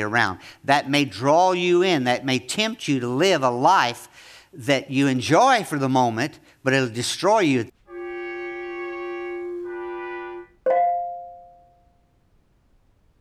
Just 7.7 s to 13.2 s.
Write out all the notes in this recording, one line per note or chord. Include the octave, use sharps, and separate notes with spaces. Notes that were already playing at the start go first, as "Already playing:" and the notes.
F4 G4 C#5
D4 G4 B4
C5 F5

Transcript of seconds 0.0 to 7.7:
around. That may draw you in, that may tempt you to live a life that you enjoy for the moment, but it'll destroy you at